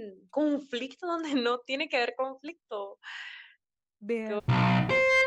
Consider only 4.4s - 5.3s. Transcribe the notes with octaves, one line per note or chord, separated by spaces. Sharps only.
B1
C5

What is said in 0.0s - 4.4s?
conflicto donde no tiene que haber conflicto? ¿Verdad?